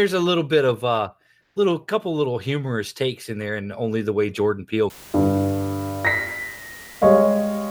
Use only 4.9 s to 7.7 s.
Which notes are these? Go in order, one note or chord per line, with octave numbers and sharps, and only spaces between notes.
G2 D3
A#6 B6
G3 G#3 C#5 D#5 F5